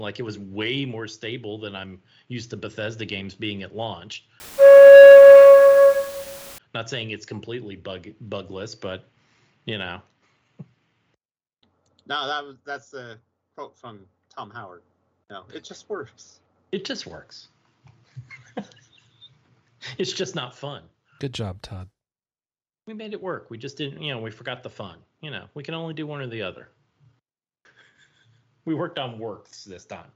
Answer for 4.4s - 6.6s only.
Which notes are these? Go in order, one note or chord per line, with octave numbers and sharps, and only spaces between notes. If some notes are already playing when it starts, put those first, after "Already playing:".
C#5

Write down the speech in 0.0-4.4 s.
Like it was way more stable than I'm used to Bethesda games being at launch.